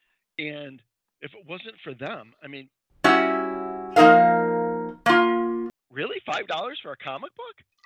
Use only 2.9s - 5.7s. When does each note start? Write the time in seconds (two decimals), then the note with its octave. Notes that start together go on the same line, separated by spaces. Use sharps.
3.04 G3 C#4 E4 F#4 G4 E5
3.96 F3 A#3 D#4 A#4 F5
5.06 A#3 F4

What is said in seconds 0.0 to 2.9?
and if it wasn't for them, I mean,